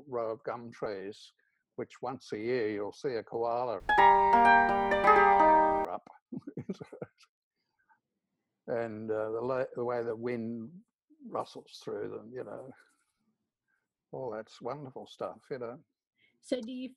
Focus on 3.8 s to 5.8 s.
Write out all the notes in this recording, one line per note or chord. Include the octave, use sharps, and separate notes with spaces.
G#5
G3 A#5
A#3
G5
G3
D5
G3 G#4
G4
D#4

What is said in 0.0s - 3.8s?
row of gum trees, which once a year you'll see a koala